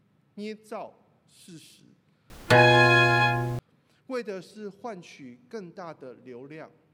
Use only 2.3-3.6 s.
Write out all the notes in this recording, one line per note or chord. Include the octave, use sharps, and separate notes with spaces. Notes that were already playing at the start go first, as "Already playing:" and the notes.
B2 F4 G#5